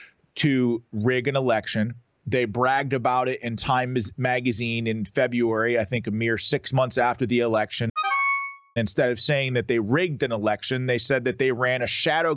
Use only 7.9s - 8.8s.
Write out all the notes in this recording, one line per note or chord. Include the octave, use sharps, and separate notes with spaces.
D#6
G5
C#6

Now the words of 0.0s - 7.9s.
to rig an election. They bragged about it in Time magazine in February, I think a mere six months after the election.